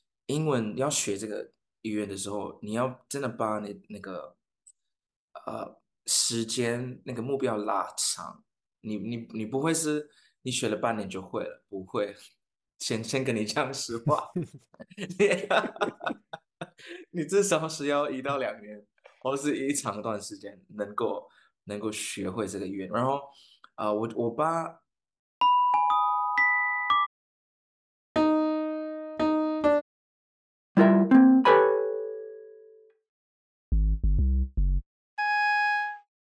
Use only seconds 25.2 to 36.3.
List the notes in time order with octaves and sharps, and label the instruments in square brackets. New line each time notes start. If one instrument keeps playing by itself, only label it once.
[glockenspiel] B5
G#5
D#6
B6
D6
[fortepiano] D#4
D#4
D4
[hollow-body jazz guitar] G3 E4 F4 A#4 E5
A#3 C4
G4 A4 B4 C#5 G#5 B5
[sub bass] G#1
G1
C2
F#1
[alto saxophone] G#5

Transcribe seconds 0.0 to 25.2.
英文要学这个语言的时候，你要真的把你那个呃时间那个目标拉长，你你你不会是。你学了半年就会了？不会，先先跟你讲实话，你至少是要一到两年，或是一长段时间能够能够学会这个语言。然后，啊、我我把